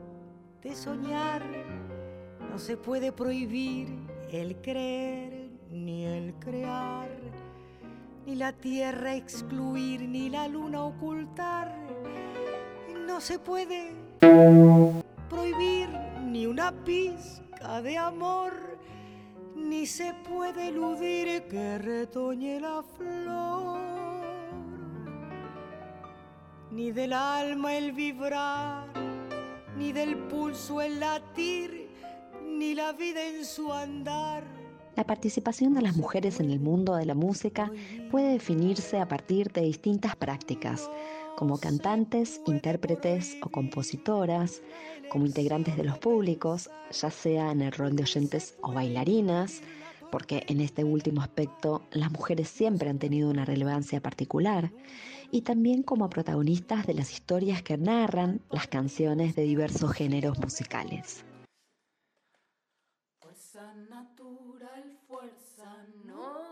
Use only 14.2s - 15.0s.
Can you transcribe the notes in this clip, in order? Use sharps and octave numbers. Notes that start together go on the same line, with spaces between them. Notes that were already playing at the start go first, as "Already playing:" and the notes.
E3